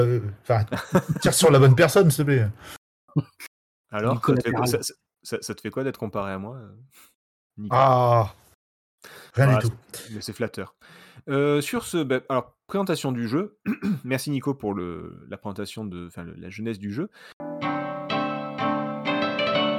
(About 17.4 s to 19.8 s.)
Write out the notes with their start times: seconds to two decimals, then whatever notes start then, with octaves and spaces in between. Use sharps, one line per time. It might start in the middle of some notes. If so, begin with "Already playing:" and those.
Already playing: E3 B3 D4
17.61 D3 F#3 C4
18.09 D3 A3 C4 E5
18.58 D3 A3 C4
19.05 C3 F#3 B3 D4 C5
19.22 E5
19.39 D5
19.47 E5
19.53 D3 F#3 A3 F#5